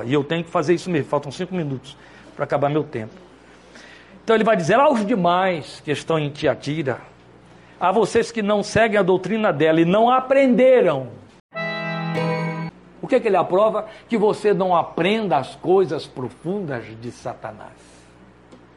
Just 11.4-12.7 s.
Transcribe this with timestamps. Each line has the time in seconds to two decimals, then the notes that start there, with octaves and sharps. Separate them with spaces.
11.54 E3 G#3 G4 E5
12.15 D#4 B4 C#7